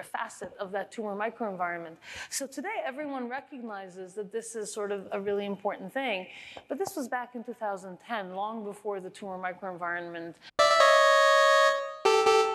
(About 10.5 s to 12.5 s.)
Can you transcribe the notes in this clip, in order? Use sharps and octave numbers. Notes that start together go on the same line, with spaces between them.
D5 E5
E5
C#5 D#5
G4 A4
G4 A4